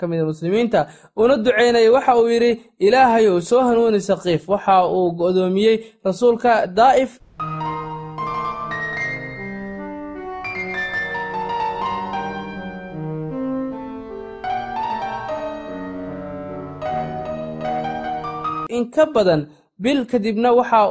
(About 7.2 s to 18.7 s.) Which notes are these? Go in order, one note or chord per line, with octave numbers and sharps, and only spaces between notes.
D#3 D#6
A#5
C6
D#3
A3 C6
D6
C6
D6
D#3
A#6
A#6
C3 C7
G3
D4
F#4
D7
F#3 C7
A6
D#3 A6
A#5
F#3 A5
A#5
A5
G2
C6
A#5
D#3 G5
F#3
D#3
C4
A3
G4
F#5
A#2 G5
A5
A#5
A3 A5
G5
D4 D#5
F#2
D3
F#2
D#5
D#2 F#5
D#2 D#5
D#5
D#3 F#5
G5
D#3 F#5
D6
D#4 D#6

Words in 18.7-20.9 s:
in ka badan bil kadibna waxa